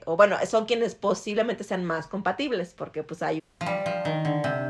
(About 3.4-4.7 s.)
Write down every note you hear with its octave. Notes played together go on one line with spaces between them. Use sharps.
F3
G3
F3
D#3
D3
C3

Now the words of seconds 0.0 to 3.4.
o bueno, son quienes posiblemente sean más compatibles, porque pues hay